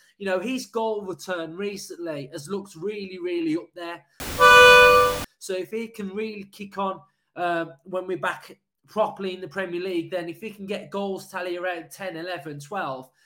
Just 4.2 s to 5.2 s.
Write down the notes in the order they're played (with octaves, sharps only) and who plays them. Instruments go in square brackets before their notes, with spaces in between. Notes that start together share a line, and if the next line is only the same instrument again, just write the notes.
[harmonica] B4 D5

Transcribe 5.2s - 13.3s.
So if he can really kick on uh, when we're back properly in the Premier League, then if he can get goals tally around 10, 11, 12,